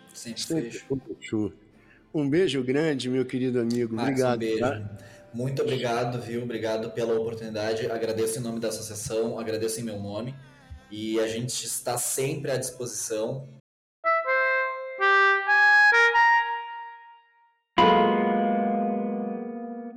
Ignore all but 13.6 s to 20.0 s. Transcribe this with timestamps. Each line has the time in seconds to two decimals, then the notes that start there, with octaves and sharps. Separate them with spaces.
14.05 E5
14.27 C5
15.01 G4
15.48 G#5
15.93 A#4
16.14 A#5
17.78 F#3 G#3 A#3 B3 F4 A4 B5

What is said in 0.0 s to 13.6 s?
Sempre sempre foi. Um beijo grande, meu querido amigo. Max, Obrigado. um beijo. tá? Muito obrigado, viu? Obrigado pela oportunidade. Agradeço em nome da associação, agradeço em meu nome. E a gente está sempre à disposição